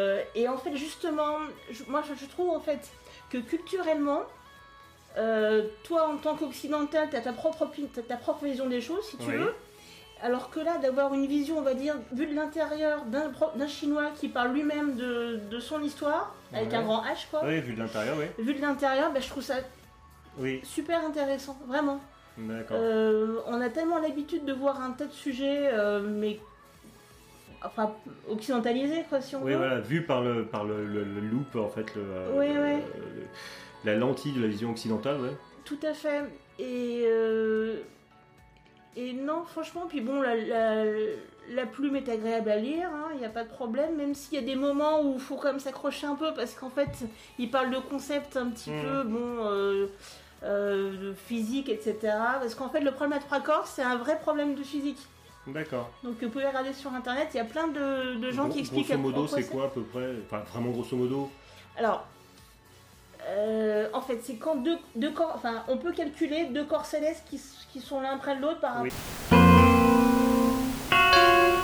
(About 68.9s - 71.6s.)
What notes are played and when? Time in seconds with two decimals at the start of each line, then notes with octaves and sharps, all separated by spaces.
69.31 F2 A#3 B4 C5
69.58 C4
70.92 F#4 F5
71.13 F4 C#5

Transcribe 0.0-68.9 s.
et en fait, justement, je- moi je, je trouve en fait que culturellement, euh, toi en tant qu'occidental, tu as ta propre, ta propre vision des choses, si tu Oui. veux. Alors que là, d'avoir une vision, on va dire, vue de l'intérieur d'un chinois qui parle lui-même de, de son histoire, avec Ouais. un grand H, quoi. Oui, vu de l'intérieur, oui. Vu de l'intérieur, ben, je trouve ça Oui, super intéressant, vraiment. d'accord. Euh, on a tellement l'habitude de voir un tas de sujets, euh, mais enfin occidentalisés, quoi, si on oui, veut. voilà, vu par le, par le, le- le loop, en fait, le, Oui, oui. La lentille de la vision occidentale, ouais. Tout à fait. Et, euh, et non, franchement, puis bon, la, la, la plume est agréable à lire, il n'y a pas de problème, même s'il y a des moments où il faut quand même s'accrocher un peu, parce qu'en fait, il parle de concepts un petit Mhm. peu, bon, euh, euh, de physique, etc. Parce qu'en fait, le problème à trois corps, c'est un vrai problème de physique. D'accord. Donc vous pouvez regarder sur internet, il y a plein de, de gens Gros- qui expliquent Grosso modo, c'est quoi à peu près? Enfin, vraiment grosso modo? Alors, euh, en fait, c'est quand deux, deux corps, enfin, on peut calculer deux corps célestes qui, sont l'un près de l'autre par Oui.